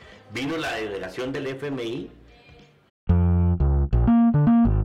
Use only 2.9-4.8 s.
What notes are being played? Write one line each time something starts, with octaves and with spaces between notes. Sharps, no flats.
F2
C#2
A#1
A#3
D3
A#3
G#1